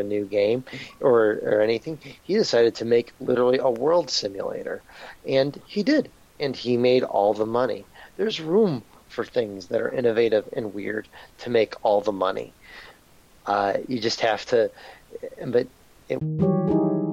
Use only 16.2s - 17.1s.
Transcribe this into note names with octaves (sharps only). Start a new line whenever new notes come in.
D#3
E3 F#3 G3 G4 C#5
D#4 E4 G4 G#4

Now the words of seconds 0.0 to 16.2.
a new game or or anything. He decided to make literally a world simulator, and he did, and he made all the money. There's room for things that are innovative and weird to make all the money. Uh, you just have to, but it